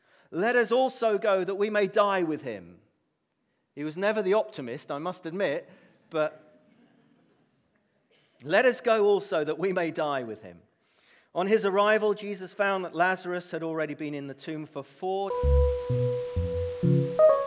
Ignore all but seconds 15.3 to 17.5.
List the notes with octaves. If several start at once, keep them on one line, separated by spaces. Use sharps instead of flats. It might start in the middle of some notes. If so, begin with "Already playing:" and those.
Already playing: B4
C#2
B2
F2
C#3 F3
D#5
C#5